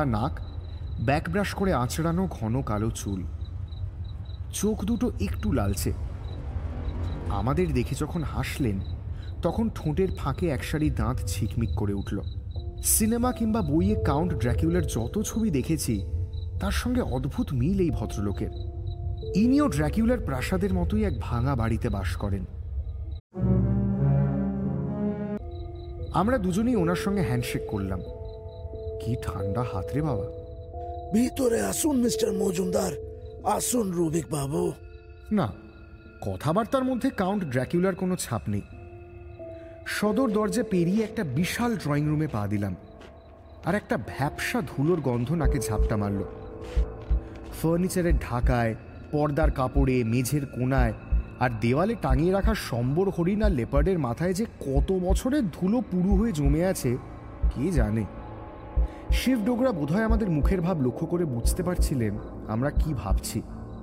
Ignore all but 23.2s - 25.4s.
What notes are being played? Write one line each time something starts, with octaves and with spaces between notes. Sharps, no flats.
C2 A#2 F#3
G3
C#2 C#3
F2 C#3
G#3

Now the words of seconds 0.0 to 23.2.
নাক ব্যাকব্রাশ করে আঁচড়ানো ঘন কালো চুল। চোখ দুটো একটু লালচে। আমাদের দেখে যখন হাসলেন, তখন ঠোঁটের ফাঁকে একসারি দাঁত ঝিকমিক করে উঠল। সিনেমা কিংবা বইয়ে কাউন্ট ড্র্যাকিউলার যত ছবি দেখেছি তার সঙ্গে অদ্ভুত মিল এই ভদ্রলোকের। ইনিও ড্র্যাকিউলার প্রাসাদের মতোই এক ভাঙা বাড়িতে বাস করেন।